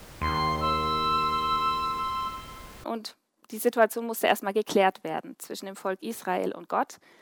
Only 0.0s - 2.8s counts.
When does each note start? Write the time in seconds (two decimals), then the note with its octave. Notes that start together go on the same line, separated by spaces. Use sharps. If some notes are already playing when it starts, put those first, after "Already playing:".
0.21 D#2 C6
0.61 C6 E6